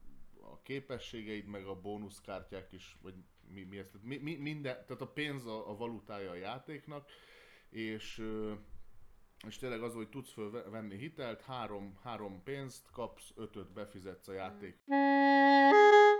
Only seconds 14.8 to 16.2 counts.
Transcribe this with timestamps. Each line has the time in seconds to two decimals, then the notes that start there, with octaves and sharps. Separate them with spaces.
14.90 C#4
15.72 G#4
15.92 G#4